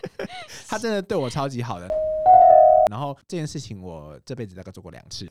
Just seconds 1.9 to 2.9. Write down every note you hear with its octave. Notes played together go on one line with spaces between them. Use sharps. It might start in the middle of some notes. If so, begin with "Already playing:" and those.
Already playing: D#5
F#5
F5
E5
D#5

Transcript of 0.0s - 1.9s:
她真的对我超级好的。